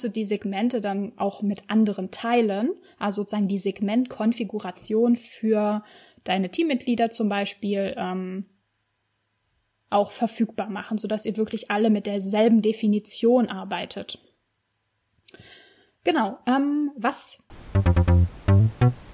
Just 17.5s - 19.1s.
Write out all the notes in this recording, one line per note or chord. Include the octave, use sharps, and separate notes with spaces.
G2
F2
F2
F2
G2
A2
B2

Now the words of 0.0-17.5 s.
du die Segmente dann auch mit anderen teilen. Also sozusagen die Segmentkonfiguration für deine Teammitglieder zum Beispiel ähm, auch verfügbar machen, sodass ihr wirklich alle mit derselben Definition arbeitet. Genau. Ähm, was